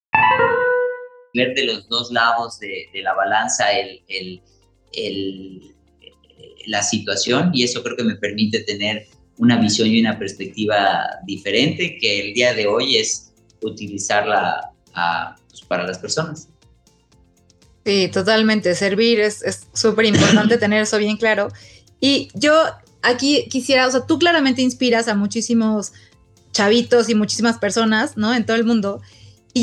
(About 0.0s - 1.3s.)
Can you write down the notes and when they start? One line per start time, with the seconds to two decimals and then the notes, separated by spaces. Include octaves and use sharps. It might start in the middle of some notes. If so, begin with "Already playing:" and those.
0.15 A5
0.23 B5
0.31 C5
0.39 A#4
0.47 B4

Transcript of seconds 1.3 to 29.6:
ver de los dos lados de, de la balanza el, el la situación y eso creo que me permite tener una visión y una perspectiva diferente que el día de hoy es utilizarla pues, para las personas. Sí, totalmente. Servir es súper importante tener eso bien claro. Y yo aquí quisiera, o sea, tú claramente inspiras a muchísimos chavitos y muchísimas personas, ¿no? En todo el mundo. Y